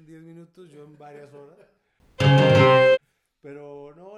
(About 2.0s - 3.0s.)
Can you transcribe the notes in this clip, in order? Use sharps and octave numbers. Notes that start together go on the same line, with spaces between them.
C#3 C5
C3 D#3
A#2
C3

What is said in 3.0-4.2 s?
Pero no,